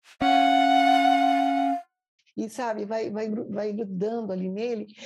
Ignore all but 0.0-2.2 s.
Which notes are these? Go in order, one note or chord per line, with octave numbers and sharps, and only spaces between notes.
C#4 F5 F#5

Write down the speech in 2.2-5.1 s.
e sabe, vai, vai, vai grudando ali nele,